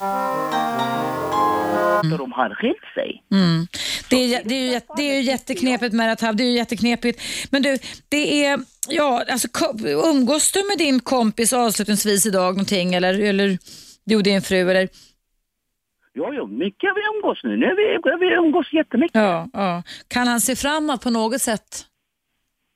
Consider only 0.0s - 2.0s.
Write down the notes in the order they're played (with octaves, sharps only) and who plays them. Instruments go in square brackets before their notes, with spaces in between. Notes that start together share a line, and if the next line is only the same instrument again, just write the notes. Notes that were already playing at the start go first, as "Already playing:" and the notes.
Already playing: [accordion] G3 [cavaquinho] G5 A#5
[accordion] C4
D#3
[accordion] A#3 [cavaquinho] G5 A#5
[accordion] C3
[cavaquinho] A#5 D6
[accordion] D#3
F2
[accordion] G#2 [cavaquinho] G#5 C6
[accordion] F3
G#3